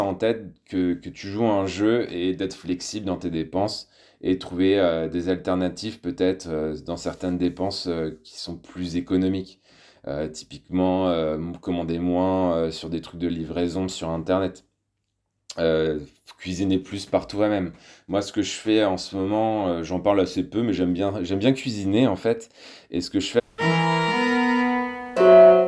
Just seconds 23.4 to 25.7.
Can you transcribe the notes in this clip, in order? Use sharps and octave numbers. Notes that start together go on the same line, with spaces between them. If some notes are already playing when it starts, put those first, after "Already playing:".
E3 A#4
B3
F#3 E4 F#4 B4 C5 E5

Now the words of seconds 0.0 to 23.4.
en tête que, que tu joues un jeu et d'être flexible dans tes dépenses et trouver des alternatives peut-être dans certaines dépenses qui sont plus économiques. typiquement, commander moins sur des trucs de livraison sur Internet. Euh, cuisiner plus par toi-même. Moi, ce que je fais en ce moment, euh, j'en parle assez peu, mais j'aime bien, j'aime bien cuisiner en fait. Et ce que je fais